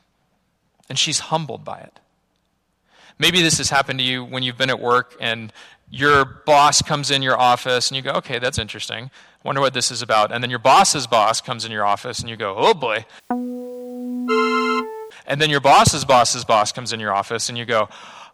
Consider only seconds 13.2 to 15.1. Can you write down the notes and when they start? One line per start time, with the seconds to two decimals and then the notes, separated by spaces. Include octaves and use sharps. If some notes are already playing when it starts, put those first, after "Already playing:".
13.30 B3
14.29 A4 C6 E6 F6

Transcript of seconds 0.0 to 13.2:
And she's humbled by it. Maybe this has happened to you when you've been at work and your boss comes in your office and you go, okay, that's interesting. Wonder what this is about. And then your boss's boss comes in your office and you go, oh boy.